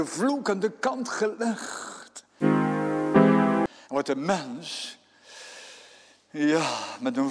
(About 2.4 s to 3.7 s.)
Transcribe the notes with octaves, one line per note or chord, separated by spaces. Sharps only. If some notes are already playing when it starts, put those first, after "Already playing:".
Already playing: D#3 G#3 C4 F4
E3 G#3 C4 E4 G4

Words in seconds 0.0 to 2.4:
vloek aan de kant gelegd.